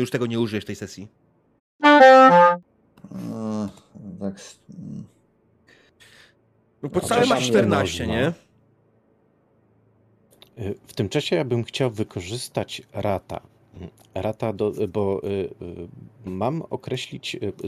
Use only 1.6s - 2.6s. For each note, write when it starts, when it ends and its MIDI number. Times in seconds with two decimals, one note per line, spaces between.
1.83 1.95 62
2.00 2.28 60
2.29 2.49 53